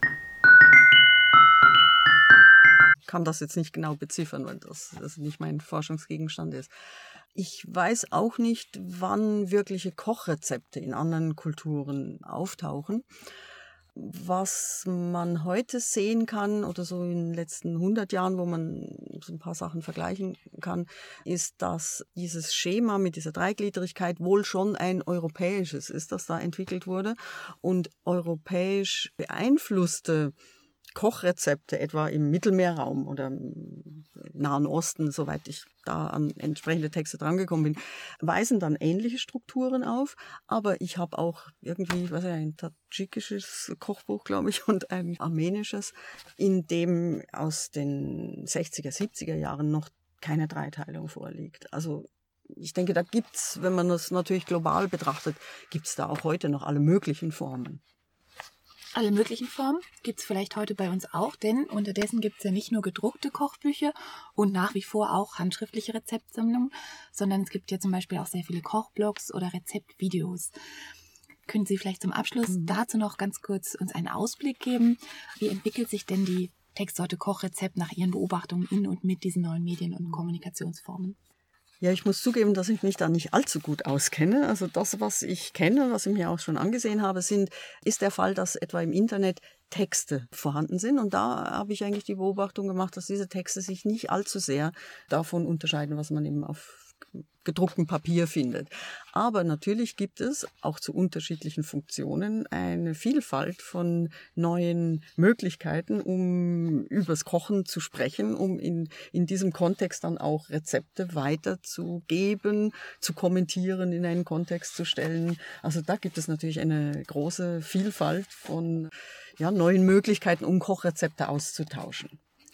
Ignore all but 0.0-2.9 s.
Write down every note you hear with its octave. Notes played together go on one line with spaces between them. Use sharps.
A#6
F#6
A#6
C7
F#7
E6
F6
F#7
A6
G6
C7
F6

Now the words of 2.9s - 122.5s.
Kann das jetzt nicht genau beziffern, weil das, das nicht mein Forschungsgegenstand ist. Ich weiß auch nicht, wann wirkliche Kochrezepte in anderen Kulturen auftauchen. Was man heute sehen kann oder so in den letzten 100 Jahren, wo man so ein paar Sachen vergleichen kann, ist, dass dieses Schema mit dieser Dreigliedrigkeit wohl schon ein europäisches ist, das da entwickelt wurde. Und europäisch beeinflusste Kochrezepte, etwa im Mittelmeerraum oder im Nahen Osten, soweit ich da an entsprechende Texte drangekommen bin, weisen dann ähnliche Strukturen auf. Aber ich habe auch irgendwie, was ein tadschikisches Kochbuch, glaube ich, und ein armenisches, in dem aus den 60er, 70er Jahren noch keine Dreiteilung vorliegt. Also ich denke, da gibt's, wenn man das natürlich global betrachtet, gibt's da auch heute noch alle möglichen Formen. Alle möglichen Formen gibt es vielleicht heute bei uns auch, denn unterdessen gibt es ja nicht nur gedruckte Kochbücher und nach wie vor auch handschriftliche Rezeptsammlungen, sondern es gibt ja zum Beispiel auch sehr viele Kochblogs oder Rezeptvideos. Können Sie vielleicht zum Abschluss mhm. dazu noch ganz kurz uns einen Ausblick geben? Wie entwickelt sich denn die Textsorte Kochrezept nach Ihren Beobachtungen in und mit diesen neuen Medien und Kommunikationsformen? Ja, ich muss zugeben, dass ich mich da nicht allzu gut auskenne. Also das, was ich kenne, was ich mir auch schon angesehen habe, sind, ist der Fall, dass etwa im Internet Texte vorhanden sind. Und da habe ich eigentlich die Beobachtung gemacht, dass diese Texte sich nicht allzu sehr davon unterscheiden, was man eben auf gedrucktem Papier findet. Aber natürlich gibt es auch zu unterschiedlichen Funktionen eine Vielfalt von neuen Möglichkeiten, um übers Kochen zu sprechen, um in, in diesem Kontext dann auch Rezepte weiterzugeben, zu kommentieren, in einen Kontext zu stellen. Also da gibt es natürlich eine große Vielfalt von ja, neuen Möglichkeiten, um Kochrezepte auszutauschen.